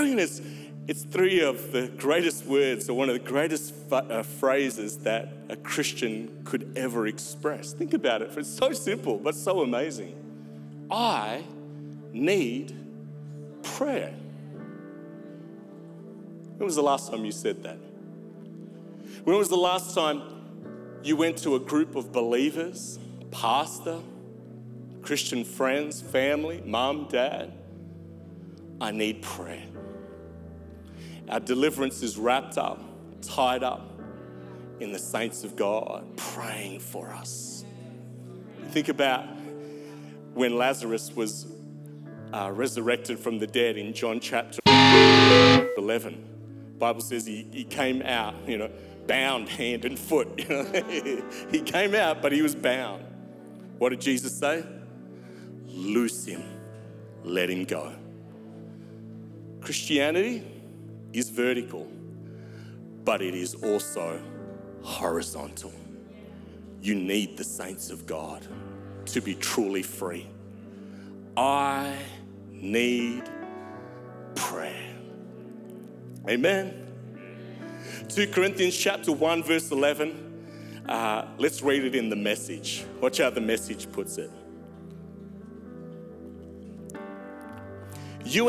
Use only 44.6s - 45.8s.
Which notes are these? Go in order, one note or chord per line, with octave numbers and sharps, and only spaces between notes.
C4 G#4 A#5
F4 G4 A4
B4 B6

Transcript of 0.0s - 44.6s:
mean, it's, it's three of the greatest words, or one of the greatest uh, phrases that a Christian could ever express. Think about it. It's so simple, but so amazing. I need prayer. When was the last time you said that? When was the last time you went to a group of believers pastor, Christian friends, family, mom, dad. I need prayer. Our deliverance is wrapped up, tied up in the saints of God praying for us. Think about when Lazarus was uh, resurrected from the dead in John chapter